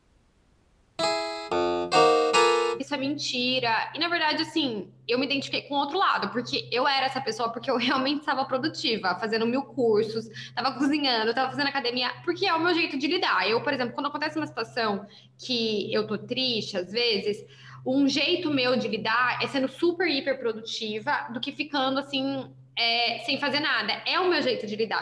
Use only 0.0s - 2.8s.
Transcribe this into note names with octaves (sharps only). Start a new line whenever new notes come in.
E4 G#4
F2
A#3 D#4 F#4 C5
A#3 F4 A4 B4 G#5 A#5